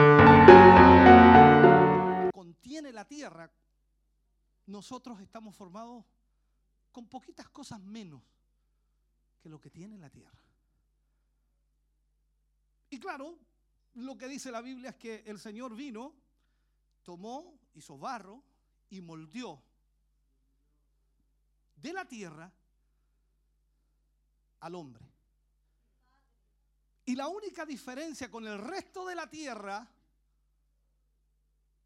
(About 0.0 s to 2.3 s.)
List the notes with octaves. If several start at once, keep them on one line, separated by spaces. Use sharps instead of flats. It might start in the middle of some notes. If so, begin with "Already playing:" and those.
Already playing: D3
F#1
A5
F#3 G#5
F2
A#3 F#5
D3 F#5
F#3 F5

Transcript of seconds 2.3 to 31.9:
contiene la tierra, nosotros estamos formados con poquitas cosas menos que lo que tiene la tierra. Y claro, lo que dice la Biblia es que el Señor vino, tomó, hizo barro y moldeó de la tierra al hombre. Y la única diferencia con el resto de la tierra